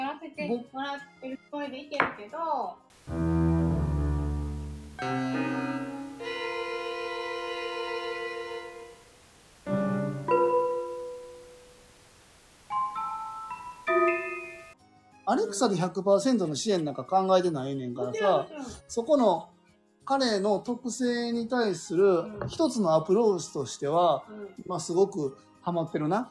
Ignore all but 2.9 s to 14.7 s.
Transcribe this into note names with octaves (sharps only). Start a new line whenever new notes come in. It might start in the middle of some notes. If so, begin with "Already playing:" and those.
E2
D2
C3 F#5 G6
C#4 D#4 A#4
F4 A#4 B4
C#3 G3 D4
F4 B4
G#5 C6
A5 E6
B5
F4 F#4 E5 D#6 A6 D7
C7 D#7 E7